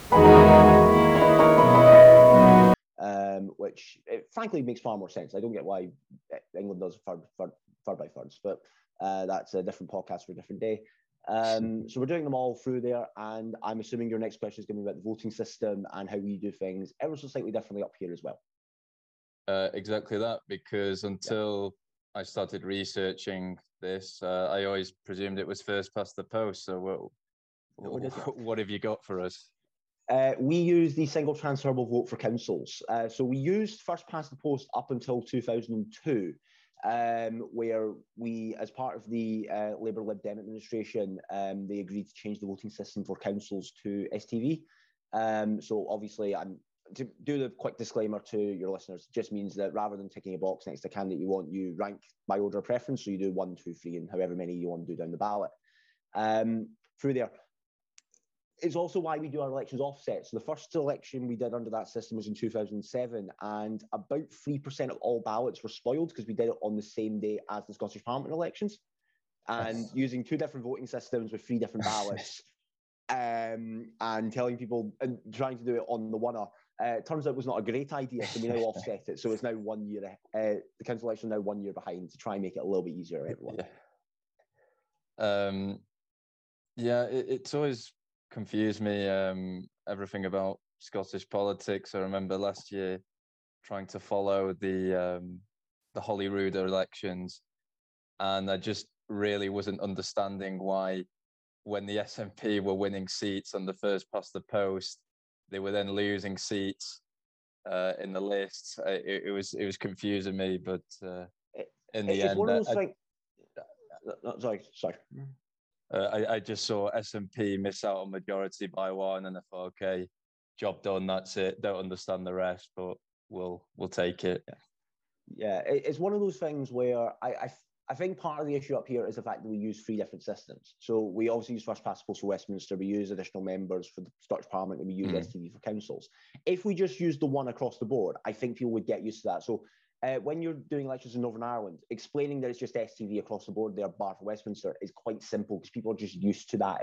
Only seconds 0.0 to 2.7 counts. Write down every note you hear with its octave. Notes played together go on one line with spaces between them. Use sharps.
E2 D#3 G#3 D#4 F#4 G#4 B4
A#4 C#5
C#5 E5
D#3 A#3 E4
C#5
B4 D#5
A#4 C#5
B2 F#3 B3 E4 B4 D#5
B4 D#5
D#5
C#5 E5
A#2 F#3 B3 D#4 F#4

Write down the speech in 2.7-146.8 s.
um, which it, frankly makes far more sense. I don't get why England does third, third, third by thirds, but uh, that's a different podcast for a different day. Um, so we're doing them all through there, and I'm assuming your next question is going to be about the voting system and how we do things ever so slightly differently up here as well. Uh, exactly that, because until yeah. I started researching this, uh, I always presumed it was first past the post. So what, what, what have you got for us? Uh, we use the single transferable vote for councils. Uh, so we used first past the post up until 2002 um, where we, as part of the uh, Labour Lib Dem administration, um, they agreed to change the voting system for councils to STV. Um, so obviously, I'm to do the quick disclaimer to your listeners. Just means that rather than ticking a box next to a candidate you want, you rank by order of preference. So you do one, two, three, and however many you want to do down the ballot. Um, through there, it's also why we do our elections offset. So the first election we did under that system was in 2007, and about 3% of all ballots were spoiled because we did it on the same day as the Scottish Parliament elections. And yes. using two different voting systems with three different ballots, um, and telling people and trying to do it on the one. Uh, it turns out it was not a great idea, so we now offset it. So it's now one year. Uh, the council election now one year behind to try and make it a little bit easier for everyone. Yeah, um, yeah it, it's always confused me. Um, everything about Scottish politics. I remember last year trying to follow the um, the Holyrood elections, and I just really wasn't understanding why, when the SNP were winning seats on the first past the post, they were then losing seats uh, in the list. It, it, was it was confusing me, but uh, in the it's end, one of those I, things. Sorry, sorry. Uh, I, I just saw SNP miss out on majority by one, and I thought, okay, job done. That's it. Don't understand the rest, but we'll we'll take it. Yeah. It's one of those things where I, I I think part of the issue up here is the fact that we use three different systems. So we obviously use first past post for Westminster, we use additional members for the Scottish Parliament, and we use mm. STV for councils. If we just use the one across the board, I think people would get used to that. So uh, when you're doing elections in Northern Ireland, explaining that it's just STV across the board there, bar for Westminster, is quite simple because people are just used to that